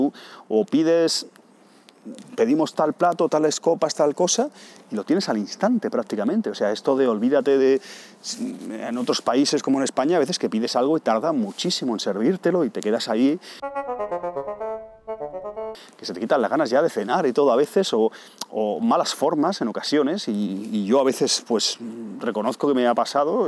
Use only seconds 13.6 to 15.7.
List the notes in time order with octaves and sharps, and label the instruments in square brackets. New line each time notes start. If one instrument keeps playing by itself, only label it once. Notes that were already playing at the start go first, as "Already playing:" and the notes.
[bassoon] C#4
C#4
B3
G#3
F3
F3
C#3
G#3
A3
A3
D3
F#3
G#3
A3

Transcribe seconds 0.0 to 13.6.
tú o pides pedimos tal plato, tales copas, tal cosa, y lo tienes al instante prácticamente. O sea, esto de olvídate de... En otros países como en España, a veces que pides algo y tarda muchísimo en servírtelo y te quedas ahí,